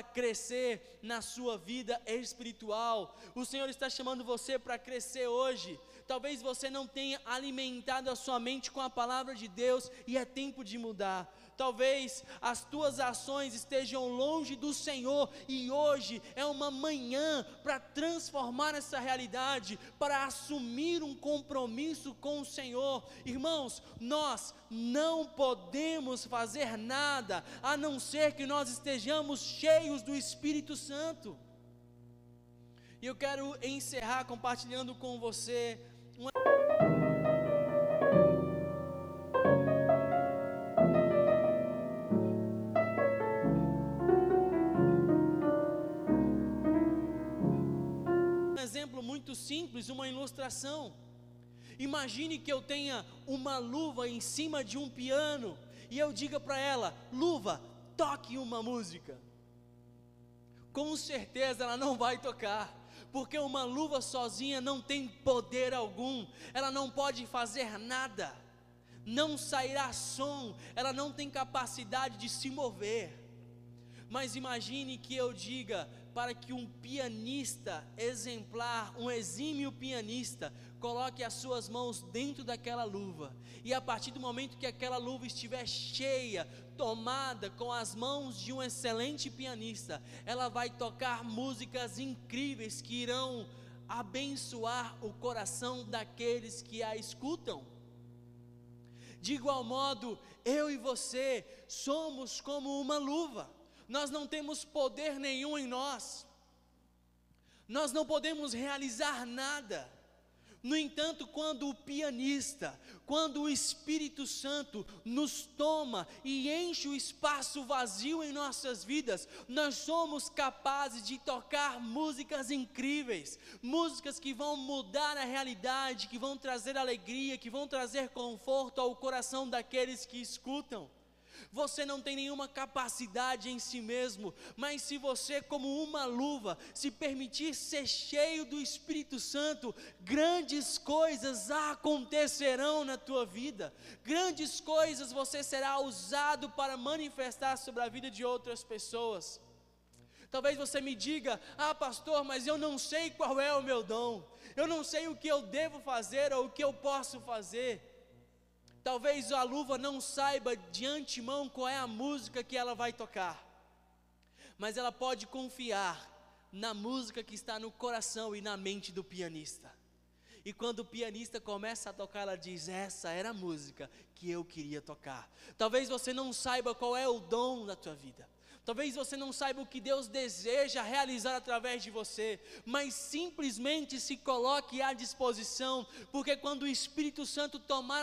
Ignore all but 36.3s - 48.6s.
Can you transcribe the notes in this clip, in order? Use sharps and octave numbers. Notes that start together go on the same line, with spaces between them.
C5
C#5
D5
D#5
E2 C3 D#3 G#3 E5
D#5
D#5
D5
D5
D#5
C#5
F2 C3 D#3 F#3 D5
C5
F#2 C#3 F#3 A3 C#5
D#5
E5
F5
E2 C3 F3 A3 E5
D#5
D5
D#5
D#5
A2 F#3 A3
E5
C#5
A4
C#2 C#3 E3
F4
F#4
F#4
E4
F#2 C#3 E3 G#3 F4
D#4
D4
C#2 B2 G#3 D#4
D#4
E4
F#2 C#3 F3 G#3
F4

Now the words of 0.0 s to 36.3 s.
crescer na sua vida espiritual. O Senhor está chamando você para crescer hoje. Talvez você não tenha alimentado a sua mente com a palavra de Deus e é tempo de mudar. Talvez as tuas ações estejam longe do Senhor e hoje é uma manhã para transformar essa realidade, para assumir um compromisso com o Senhor. Irmãos, nós não podemos fazer nada a não ser que nós estejamos cheios do Espírito Santo. E eu quero encerrar compartilhando com você um